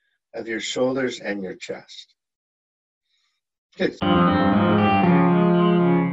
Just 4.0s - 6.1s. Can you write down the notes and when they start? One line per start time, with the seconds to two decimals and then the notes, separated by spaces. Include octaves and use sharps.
4.02 G2 F3
4.15 F2
4.27 G2 C4
4.40 G2
4.52 G#2 F3
4.69 G#2
4.78 G4
4.87 G2
5.03 C#3 F3
5.29 G#3
5.54 G#3
5.79 C#3